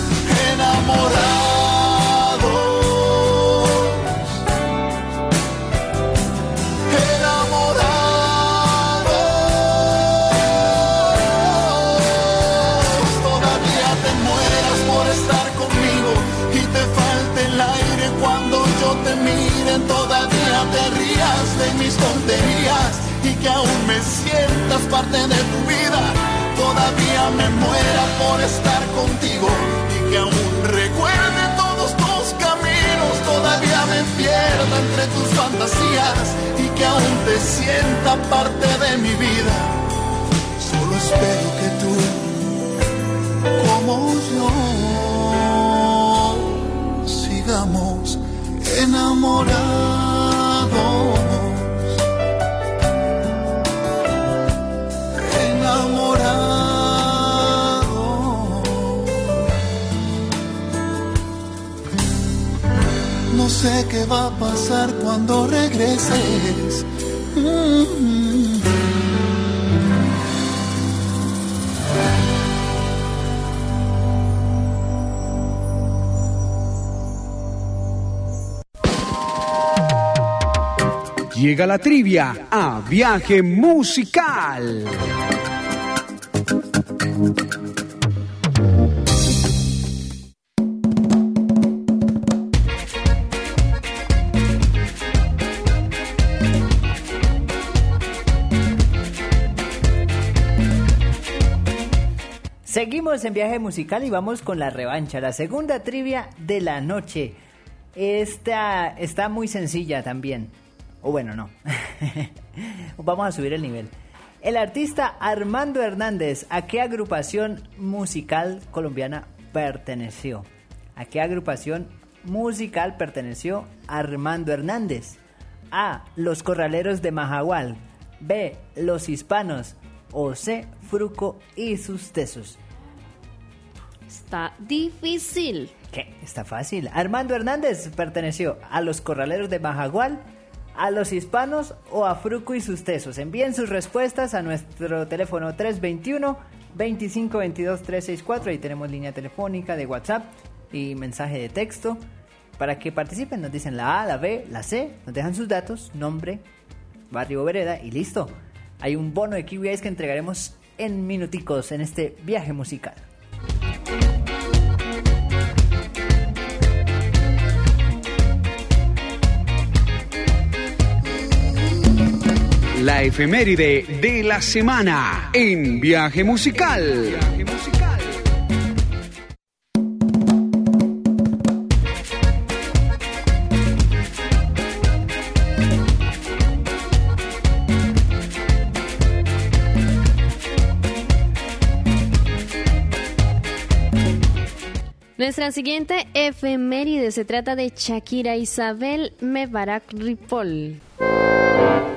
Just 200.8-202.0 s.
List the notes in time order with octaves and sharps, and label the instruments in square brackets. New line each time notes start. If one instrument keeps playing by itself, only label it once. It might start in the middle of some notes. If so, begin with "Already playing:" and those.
[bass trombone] A1 [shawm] C5
[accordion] G2 C3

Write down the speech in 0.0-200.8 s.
enamorados. Mis tonterías y que aún me sientas parte de tu vida. Todavía me muera por estar contigo y que aún recuerde todos tus caminos. Todavía me pierda entre tus fantasías y que aún te sienta parte de mi vida. Solo espero que tú, como yo, sigamos enamorados. Qué va a pasar cuando regreses. Llega la trivia a viaje musical. Seguimos en viaje musical y vamos con la revancha, la segunda trivia de la noche. Esta está muy sencilla también. O bueno, no. vamos a subir el nivel. El artista Armando Hernández, ¿a qué agrupación musical colombiana perteneció? ¿A qué agrupación musical perteneció Armando Hernández? A. Los Corraleros de Majagual. B. Los Hispanos. O C. Fruco y sus tesos. Está difícil. ¿Qué? Está fácil. Armando Hernández perteneció a los Corraleros de Majagual, a los Hispanos o a Fruco y sus tesos. Envíen sus respuestas a nuestro teléfono 321 2522 364. Ahí tenemos línea telefónica de WhatsApp y mensaje de texto. para que participen. Nos dicen la A, la B, la C, nos dejan sus datos, nombre, barrio vereda y listo. Hay un bono de Kiwi que entregaremos en minuticos en este viaje musical. Efeméride de la semana en Viaje Musical. Nuestra siguiente efeméride se trata de Shakira Isabel Mebarak Ripoll.